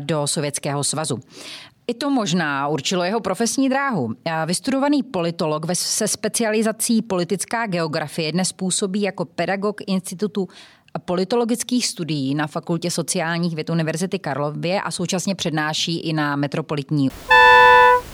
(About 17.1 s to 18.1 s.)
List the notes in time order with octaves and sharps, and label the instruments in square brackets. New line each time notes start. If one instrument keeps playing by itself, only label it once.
[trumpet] B4 [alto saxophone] A5